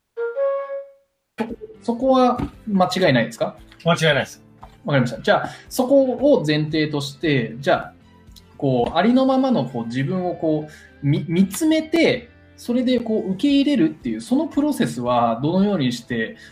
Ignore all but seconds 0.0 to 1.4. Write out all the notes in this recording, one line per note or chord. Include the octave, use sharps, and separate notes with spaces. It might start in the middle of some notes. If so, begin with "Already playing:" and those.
A#4
C#5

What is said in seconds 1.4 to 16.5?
そそこは間違いないですか？間違いないです。わかりました。じゃあ、そこを前提として、じゃあ、こう、ありのままのこう自分をこう見つめて、それでこう受け入れるっていう、そのプロセスはどのようにして